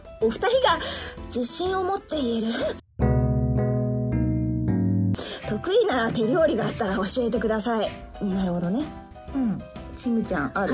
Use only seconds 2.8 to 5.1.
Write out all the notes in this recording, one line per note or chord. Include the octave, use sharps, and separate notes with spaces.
C#2 B2 G#3 B3
B2 G#3 B3
C#2 B2 F#3 A#3 D#4
G#2 F#3 A#3 C#4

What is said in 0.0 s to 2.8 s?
お二人が自信を持って言える